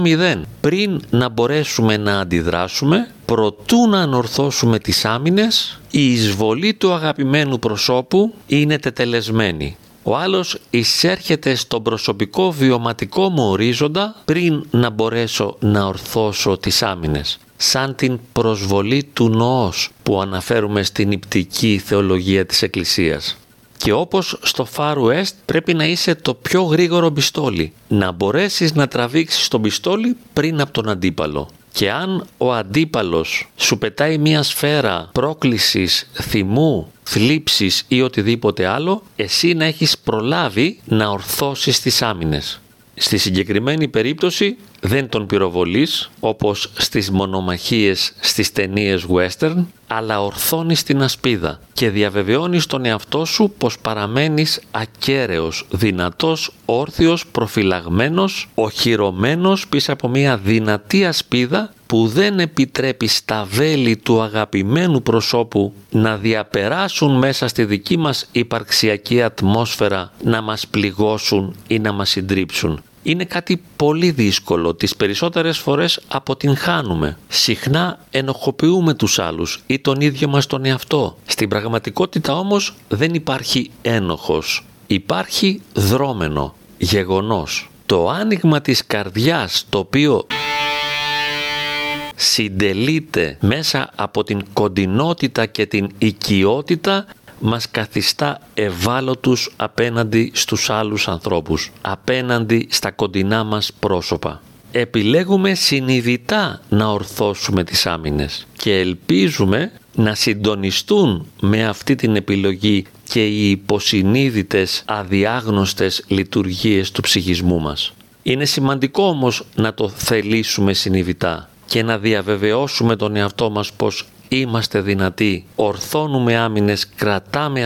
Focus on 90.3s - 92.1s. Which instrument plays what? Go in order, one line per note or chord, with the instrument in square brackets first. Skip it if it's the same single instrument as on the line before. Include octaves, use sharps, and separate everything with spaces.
[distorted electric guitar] D4 A4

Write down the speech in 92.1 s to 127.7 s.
συντελείται μέσα από την κοντινότητα και την οικειότητα μας καθιστά ευάλωτους απέναντι στους άλλους ανθρώπους, απέναντι στα κοντινά μας πρόσωπα επιλέγουμε συνειδητά να ορθώσουμε τις άμυνες και ελπίζουμε να συντονιστούν με αυτή την επιλογή και οι υποσυνείδητες αδιάγνωστες λειτουργίες του ψυχισμού μας. Είναι σημαντικό όμως να το θελήσουμε συνειδητά και να διαβεβαιώσουμε τον εαυτό μας πως είμαστε δυνατοί, ορθώνουμε άμυνες, κρατάμε